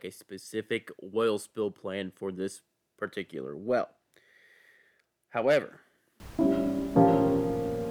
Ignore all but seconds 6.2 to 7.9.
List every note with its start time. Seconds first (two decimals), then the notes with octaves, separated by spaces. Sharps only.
6.39 G3 C#4 E4
6.95 A#2 F3 A#3 C#4 G4